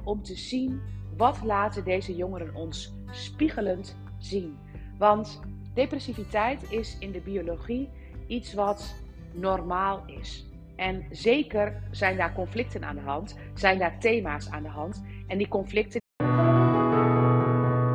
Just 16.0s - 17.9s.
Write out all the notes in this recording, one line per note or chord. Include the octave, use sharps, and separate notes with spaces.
B2 D4
E4
B2
F#4
B2
G#4
B2 A4
B2
B2
B2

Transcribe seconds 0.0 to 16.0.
om te zien wat laten deze jongeren ons spiegelend zien. Want depressiviteit is in de biologie iets wat normaal is. En zeker zijn daar conflicten aan de hand, zijn daar thema's aan de hand. En die conflicten